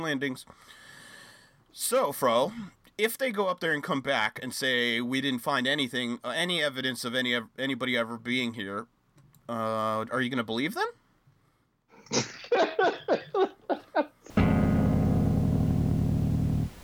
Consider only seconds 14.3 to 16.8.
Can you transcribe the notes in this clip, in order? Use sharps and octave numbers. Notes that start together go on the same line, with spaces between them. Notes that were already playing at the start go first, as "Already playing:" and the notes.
D#1 F2 G#2 G#3